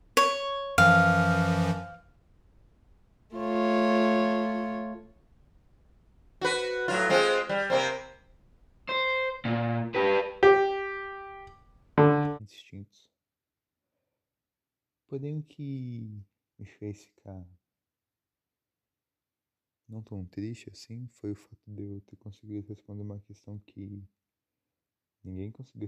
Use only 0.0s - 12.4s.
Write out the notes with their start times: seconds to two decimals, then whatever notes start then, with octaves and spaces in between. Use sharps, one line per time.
0.17 C#5
0.78 F#2 E3 F3 F5
3.35 A3 F4 C#5
6.41 F#4 B4
6.88 A2 F#3 F4
7.10 G#3 C4 F4
7.49 G3
7.70 C3 A#3 C4
8.89 C5
9.45 A#2
9.95 G4 B4
10.43 G4
11.98 D3